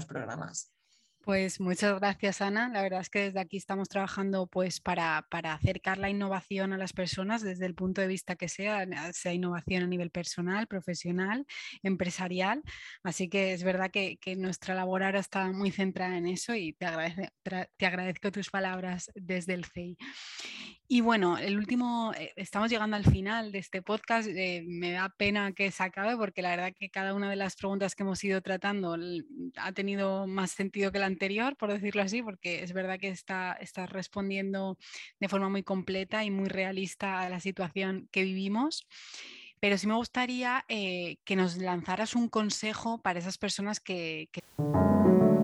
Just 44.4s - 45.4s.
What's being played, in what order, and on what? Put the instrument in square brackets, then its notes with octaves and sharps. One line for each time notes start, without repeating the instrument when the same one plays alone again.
[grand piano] D3
[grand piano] F#2 [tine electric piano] G#3
[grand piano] B3
[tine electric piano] A3
[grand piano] F#3
[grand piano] D3 [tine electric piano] A3